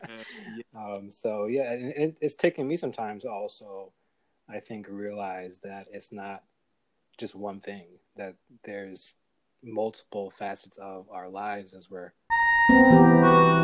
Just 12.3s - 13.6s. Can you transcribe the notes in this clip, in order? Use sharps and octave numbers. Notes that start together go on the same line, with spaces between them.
A#5
B3 C4
E3 B3 G4
F#4